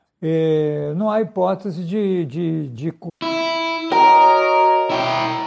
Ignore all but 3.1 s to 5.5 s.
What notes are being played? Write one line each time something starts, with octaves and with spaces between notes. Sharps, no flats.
E4
F#4 A#4 C#5 D#5 A#5
E4 G5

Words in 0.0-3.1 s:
é, não há hipótese de, de, de,